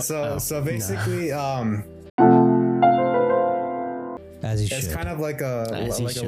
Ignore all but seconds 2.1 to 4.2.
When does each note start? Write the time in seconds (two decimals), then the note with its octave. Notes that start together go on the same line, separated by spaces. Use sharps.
2.18 C3 F3 A3 F#5
2.82 F5
2.98 C5
3.14 B4
3.29 C5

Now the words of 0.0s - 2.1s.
So no, so basically, um,